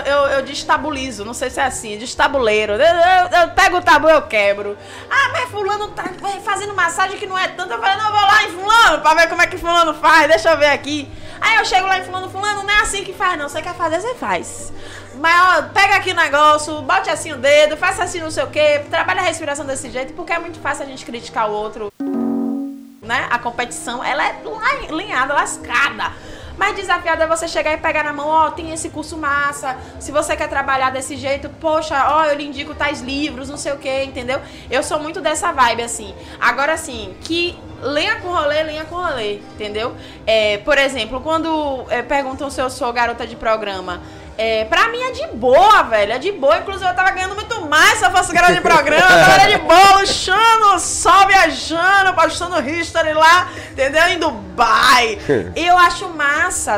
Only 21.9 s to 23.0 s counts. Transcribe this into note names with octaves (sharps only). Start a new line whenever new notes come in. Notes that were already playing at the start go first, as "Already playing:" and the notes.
C#4
F#4
A#3
C#4